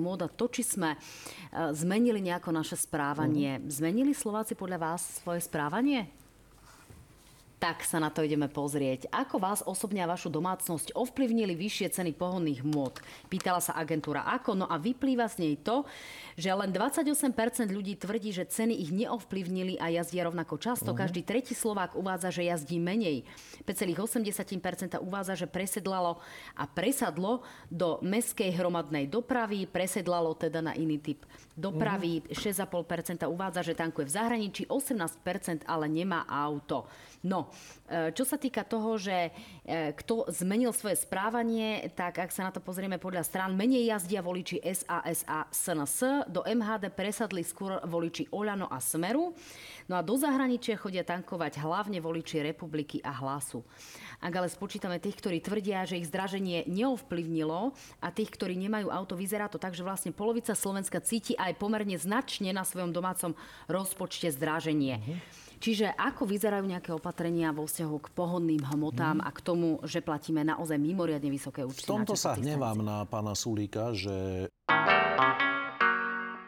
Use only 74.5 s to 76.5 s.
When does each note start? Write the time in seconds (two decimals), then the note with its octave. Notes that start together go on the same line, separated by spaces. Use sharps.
74.69 A2 D#3 C#4
74.86 E2 G3 A3 A4 A#4
75.18 C3 C#4
75.40 C#4
75.81 F#3 A#3